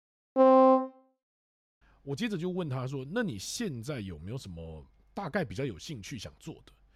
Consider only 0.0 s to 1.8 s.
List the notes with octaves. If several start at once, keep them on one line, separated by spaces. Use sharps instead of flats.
C4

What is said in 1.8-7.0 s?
我接着就问他说：“那你现在有没有什么大概比较有兴趣想做的？”